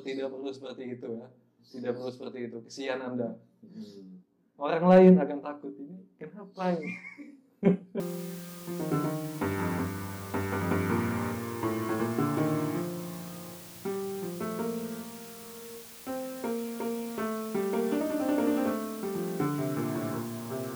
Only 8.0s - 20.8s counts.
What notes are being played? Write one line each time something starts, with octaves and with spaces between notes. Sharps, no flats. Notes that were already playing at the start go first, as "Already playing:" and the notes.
Already playing: F3 G3
F3
D#3
D3
D#3
G2
F2
G2
G2
G2
F2
G2
A#2
A2
A2
A#2
D3
D#3
F3
G3
F3
A3
A#3
C4
A#3
A#3
A3
G3
A#3
D4
D#4
D4
C4
D4
A#3
D4
C4
A3
G3
F3
D3
C3
A#2
A2
A#2
C3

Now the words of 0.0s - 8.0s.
Tidak perlu seperti itu ya. Tidak perlu seperti itu. Kesian Anda. Hmm. Orang lain akan takut ini. Kenapa ini?